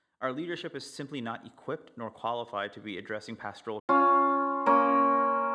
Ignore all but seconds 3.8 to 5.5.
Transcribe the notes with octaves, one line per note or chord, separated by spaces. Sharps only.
C#4 F4
A#3 C#4